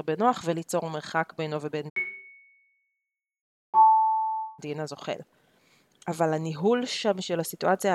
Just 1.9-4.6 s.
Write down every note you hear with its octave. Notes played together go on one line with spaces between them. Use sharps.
C#7
A5 C#6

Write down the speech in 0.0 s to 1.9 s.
בנוח וליצור מרחק בינו ובין